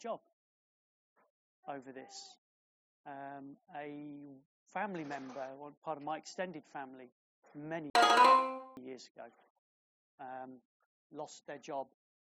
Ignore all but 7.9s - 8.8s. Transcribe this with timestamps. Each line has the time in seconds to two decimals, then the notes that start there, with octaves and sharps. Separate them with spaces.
7.95 A#3
8.02 G#4
8.10 A#3
8.17 B3
8.24 C4